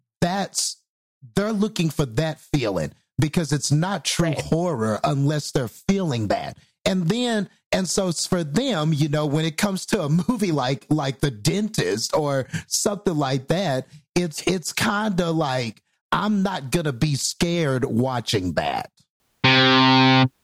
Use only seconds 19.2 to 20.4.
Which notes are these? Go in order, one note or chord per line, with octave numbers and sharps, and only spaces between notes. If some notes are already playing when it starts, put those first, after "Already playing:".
C3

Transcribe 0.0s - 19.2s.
that's, they're looking for that feeling because it's not true Right. horror unless they're feeling that. And then, and so it's for them, you know, when it comes to a movie like, like The Dentist or something like that, it's, it's kind of like, I'm not going to be scared watching that.